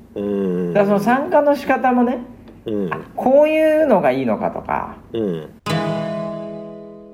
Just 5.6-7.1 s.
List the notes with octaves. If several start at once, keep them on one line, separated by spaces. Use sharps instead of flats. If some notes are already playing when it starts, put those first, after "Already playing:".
E3 G#3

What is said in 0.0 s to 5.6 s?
うんだその参加の仕方もねうん。こういうのがいいのかとかうん。